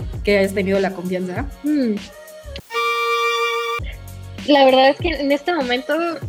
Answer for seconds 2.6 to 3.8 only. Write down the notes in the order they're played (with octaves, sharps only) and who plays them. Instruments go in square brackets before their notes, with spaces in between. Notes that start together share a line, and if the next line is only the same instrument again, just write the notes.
[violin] A#4 D6